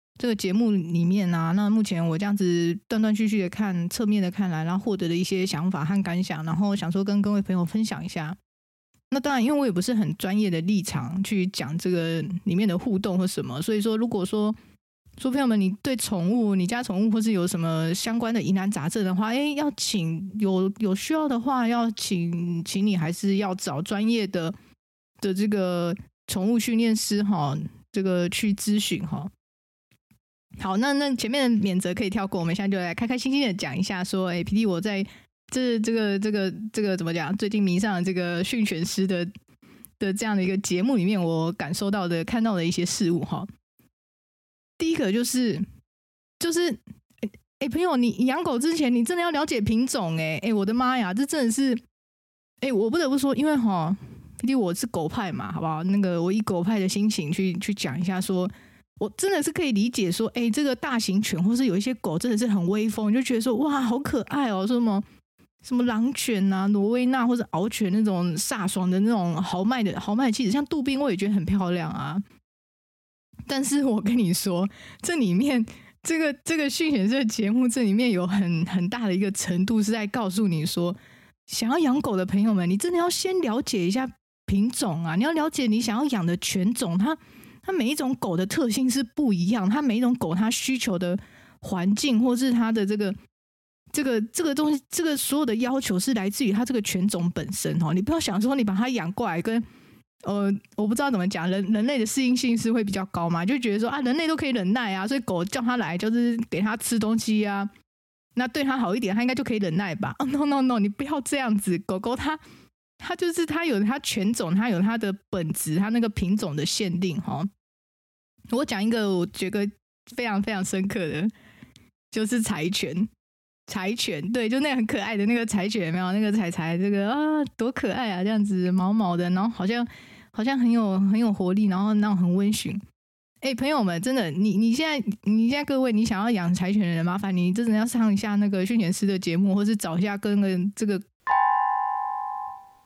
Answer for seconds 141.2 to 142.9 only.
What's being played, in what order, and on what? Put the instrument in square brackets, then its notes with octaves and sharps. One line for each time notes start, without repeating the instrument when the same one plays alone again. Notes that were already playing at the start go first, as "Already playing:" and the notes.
[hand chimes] G5 B5 A6 [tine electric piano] G#5 C6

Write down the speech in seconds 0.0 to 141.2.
这个节目里面啊，那目前我这样子断断续续的看，侧面的看来，然后获得的一些想法和感想，然后想说跟各位朋友分享一下。那当然，因为我也不是很专业的立场去讲这个里面的互动或什么，所以说如果说。说朋友们，你对宠物、你家宠物或是有什么相关的疑难杂症的话，哎，要请有有需要的话，要请，请你还是要找专业的的这个宠物训练师哈，这个去咨询哈。好，那那前面的免责可以跳过，我们现在就来开开心心的讲一下，说，哎，PD 我在 这这个这个这个怎么讲？最近迷上了这个训犬师的的这样的一个节目里面，我感受到的、看到的一些事物哈。第一个就是，就是，哎，朋友，你养狗之前，你真的要了解品种，哎哎，我的妈呀，这真的是，哎，我不得不说，因为哈，毕竟我是狗派嘛，好不好？那个我以狗派的心情去去讲一下，说我真的是可以理解说，哎，这个大型犬或是有一些狗真的是很威风，就觉得说哇，好可爱哦，说什么什么狼犬啊、挪威纳或者獒犬那种飒爽的那种豪迈的豪迈气质，像杜宾我也觉得很漂亮啊。但是我跟你说，这里面这个这个训犬这个节目，这里面有很很大的一个程度是在告诉你说，想要养狗的朋友们，你真的要先了解一下品种啊！你要了解你想要养的犬种，它它每一种狗的特性是不一样，它每一种狗它需求的环境，或是它的这个这个这个东西，这个所有的要求是来自于它这个犬种本身哦。你不要想说你把它养过来跟。呃，我不知道怎么讲，人人类的适应性是会比较高嘛，就觉得说啊，人类都可以忍耐啊，所以狗叫它来就是给它吃东西啊，那对它好一点，它应该就可以忍耐吧？Oh，no no no，你不要这样子，狗狗它 它就是它有它犬种，它有它的本质，它那个品种的限定哈。我讲一个我觉得非常非常深刻的，就是柴犬。柴犬，对，就那很可爱的那个柴犬，有没有？那个柴柴，这个啊，多可爱啊！这样子毛毛的，然后好像好像很有很有活力，然后那种很温驯。哎，朋友们，真的，你你现在你现在各位，你想要养柴犬的人，麻烦你真的要上一下那个训犬师的节目，或是找一下跟个这个